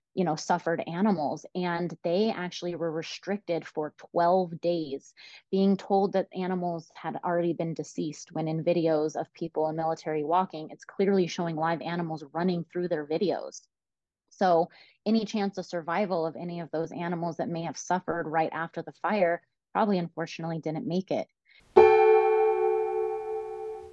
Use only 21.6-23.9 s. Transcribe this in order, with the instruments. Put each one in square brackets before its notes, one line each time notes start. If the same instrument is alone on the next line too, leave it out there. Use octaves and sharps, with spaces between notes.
[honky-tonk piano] F#4 A4 G5